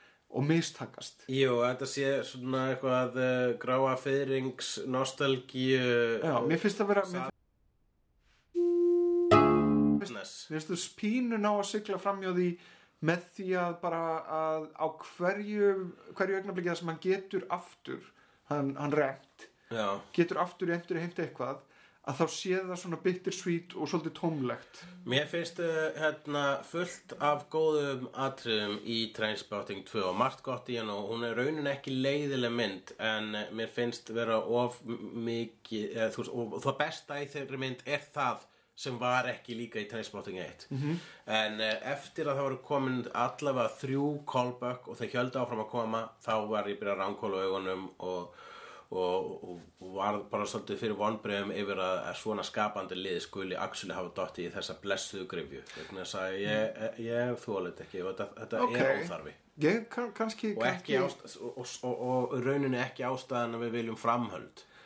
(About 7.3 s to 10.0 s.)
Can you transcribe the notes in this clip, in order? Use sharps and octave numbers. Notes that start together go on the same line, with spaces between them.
F4
D2 G#4 E5